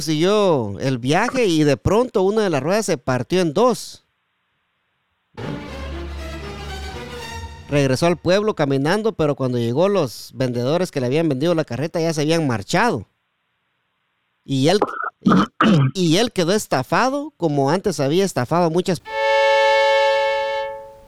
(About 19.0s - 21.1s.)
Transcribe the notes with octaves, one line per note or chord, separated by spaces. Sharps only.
A4 C#5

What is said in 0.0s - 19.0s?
siguió el viaje y de pronto una de las ruedas se partió en dos. Regresó al pueblo caminando, pero cuando llegó los vendedores que le habían vendido la carreta ya se habían marchado. Y él, y, él quedó estafado como antes había estafado a muchas